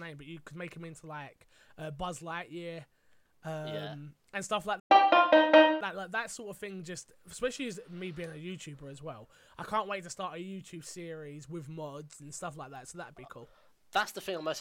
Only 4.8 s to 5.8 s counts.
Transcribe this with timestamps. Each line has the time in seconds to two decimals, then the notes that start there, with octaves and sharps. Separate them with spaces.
4.91 G4
5.12 F4
5.32 D#4
5.53 D#4